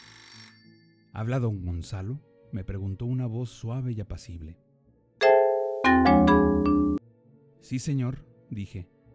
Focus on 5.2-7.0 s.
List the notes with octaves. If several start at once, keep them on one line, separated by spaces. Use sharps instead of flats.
G#4 A4 C5 E5 G5 A5
E2 C4 F#4 G5 A6 A#6
D2 F3 G#3 D4 C#5 G#5
D4 G#4 B5
D4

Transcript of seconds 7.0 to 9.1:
Sí, señor, dije.